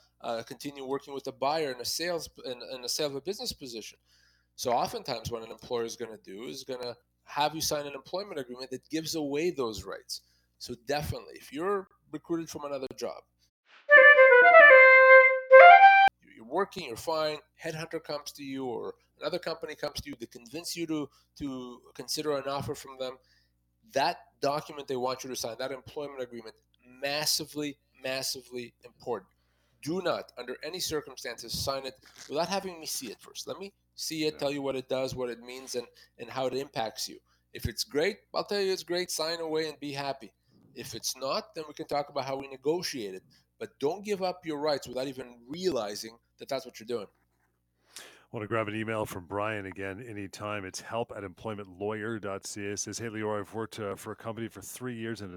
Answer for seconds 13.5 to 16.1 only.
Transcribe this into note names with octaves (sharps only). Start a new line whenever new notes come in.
D5
C5
D5
C5
B4
F5
E5
D5
C5
C5
F5
G5
G5